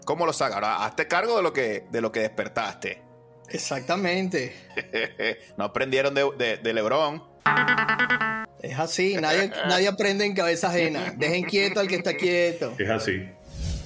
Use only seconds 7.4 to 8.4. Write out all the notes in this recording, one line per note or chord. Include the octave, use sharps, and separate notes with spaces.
D3 G#3 A3
B3
B3
A3
A3
B3
B3
A3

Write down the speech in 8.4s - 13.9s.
Es así, nadie, nadie aprende en cabeza ajena. Dejen quieto al que está quieto. Es así.